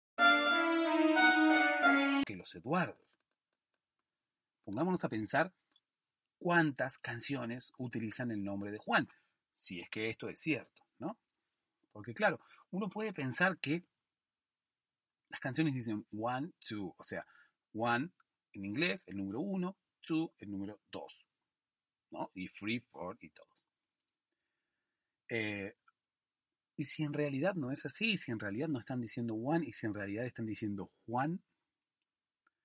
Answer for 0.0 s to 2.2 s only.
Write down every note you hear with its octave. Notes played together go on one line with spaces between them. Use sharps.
D4 F5
E4
D#4
F#5
D4 F#5
C#4 F5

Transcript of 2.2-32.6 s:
que los Eduardos. Pongámonos a pensar cuántas canciones utilizan el nombre de Juan, si es que esto es cierto, ¿no? Porque claro, uno puede pensar que las canciones dicen one, two, o sea, one en inglés, el número uno, two, el número dos, ¿no? Y three, four y todos. Eh, y si en realidad no es así, si en realidad no están diciendo Juan y si en realidad están diciendo Juan,